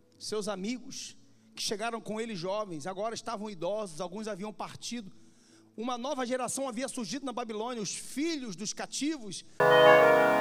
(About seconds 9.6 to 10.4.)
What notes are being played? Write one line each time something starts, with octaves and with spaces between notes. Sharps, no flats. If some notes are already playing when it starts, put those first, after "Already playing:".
Already playing: C#3 E3 G#3 B3
D#5
C#5
A#4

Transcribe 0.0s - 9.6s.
seus amigos, que chegaram com ele jovens, agora estavam idosos, alguns haviam partido. Uma nova geração havia surgido na Babilônia, os filhos dos cativos